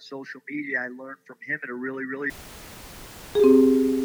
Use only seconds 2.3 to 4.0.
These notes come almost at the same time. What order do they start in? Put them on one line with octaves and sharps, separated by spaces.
G#4 G4 C4